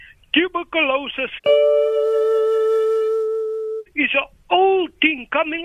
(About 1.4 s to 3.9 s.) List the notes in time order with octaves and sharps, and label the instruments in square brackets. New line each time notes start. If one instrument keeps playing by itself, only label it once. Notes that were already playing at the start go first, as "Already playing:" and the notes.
[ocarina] A4 [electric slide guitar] D5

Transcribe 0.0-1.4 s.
Tuberculosis